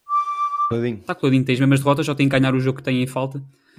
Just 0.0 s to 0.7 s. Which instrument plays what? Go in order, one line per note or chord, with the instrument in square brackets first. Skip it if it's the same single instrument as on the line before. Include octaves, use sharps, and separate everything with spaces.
[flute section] D6